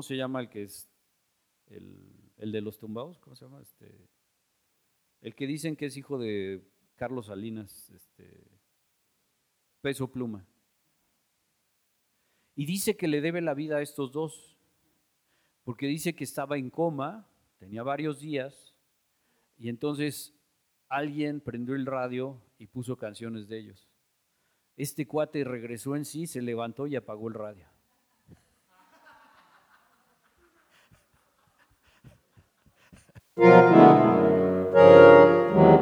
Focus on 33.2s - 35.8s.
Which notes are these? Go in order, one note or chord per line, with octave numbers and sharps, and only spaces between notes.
B2 F3 F#3 F4 A#4 F5
B2 D3 G#3 A3 B3 E4
F#2
G2 C#3 F3 G#4 A#4 C#5
E2 C3 D#3 E3 F#3 G#3